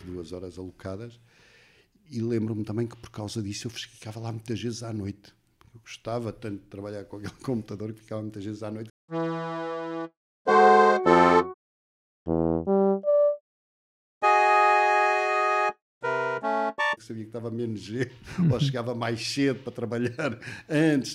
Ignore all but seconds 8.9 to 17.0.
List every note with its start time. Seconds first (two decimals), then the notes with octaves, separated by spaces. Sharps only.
9.11 E3
10.47 G#3 F#4 A4 C5
11.05 F2 F3 A4
12.27 E2
12.67 G3
13.05 D5
14.23 F#4 G#4 D#5 G#5
16.03 C3 A#4 B4
16.42 A3 C#4
16.79 D5 A5 A#5 C#6 D6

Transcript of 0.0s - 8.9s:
duas horas alocadas. E lembro-me também que por causa disso eu ficava lá muitas vezes à noite. Eu gostava tanto de trabalhar com aquele computador que ficava muitas vezes à noite